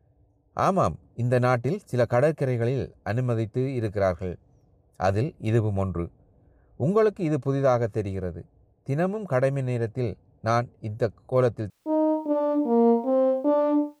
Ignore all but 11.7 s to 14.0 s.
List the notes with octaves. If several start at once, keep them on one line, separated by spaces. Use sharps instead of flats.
D#4
D4
A#3
C4
D4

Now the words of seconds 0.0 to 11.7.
ஆமாம் இந்த நாட்டில் சில கடற்கரைகளில் அனுமதித்து இருக்கிறார்கள். அதில் இதுவும் ஒன்று. உங்களுக்கு இது புதிதாக தெரிகிறது. தினமும் கடமை நேரத்தில் நான் இந்த கோலத்தில்